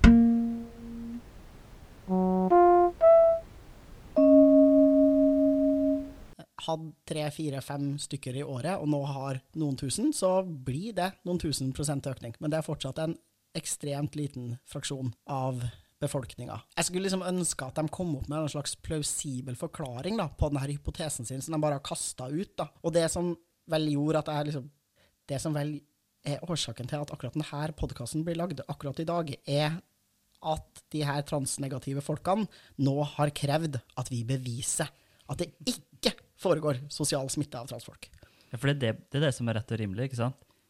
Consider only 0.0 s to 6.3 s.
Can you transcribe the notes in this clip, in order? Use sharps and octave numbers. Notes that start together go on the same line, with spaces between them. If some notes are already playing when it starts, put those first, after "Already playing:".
A#3
F#3
F4
E5
C#4 D#5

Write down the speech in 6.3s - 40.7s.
hadde tre, fire, fem stykker i året, og nå har noen tusen, så blir det noen tusen prosent økning. Men det er fortsatt en ekstremt liten fraksjon av befolkninga. Jeg skulle liksom ønske at de kom opp med en slags plausibel forklaring da, på denne hypotesen sin, som de bare har kasta ut. Da. Og det som vel gjorde at jeg liksom Det som vel er årsaken til at akkurat denne podkasten blir lagd akkurat i dag, er at de her transnegative folkene nå har krevd at vi beviser at det ikke foregår sosial smitte av transfolk. Ja, for det er det, det er det som er rett og rimelig, ikke sant?